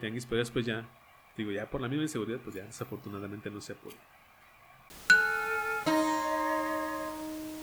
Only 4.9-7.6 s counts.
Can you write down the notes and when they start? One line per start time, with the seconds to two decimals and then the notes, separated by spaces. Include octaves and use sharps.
5.10 A4 G#5 F6 F#6
5.86 D#4 C#5 D#5 C6